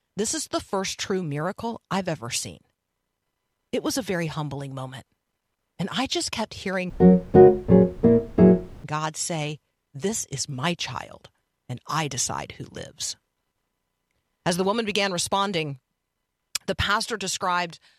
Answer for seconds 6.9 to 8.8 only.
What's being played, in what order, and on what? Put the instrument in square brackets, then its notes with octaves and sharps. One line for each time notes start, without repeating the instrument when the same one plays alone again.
[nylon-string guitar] F#3 C#4 F#4 A#4
C#3 G#3 D#4 F#4 A#4
A#2 F#3 C#4 G#4
A#2 A#3 E4 A#4
A#2 F#3 A#3 E4 G#4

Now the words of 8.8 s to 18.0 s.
God say, This is my child, and I decide who lives. As the woman began responding, the pastor described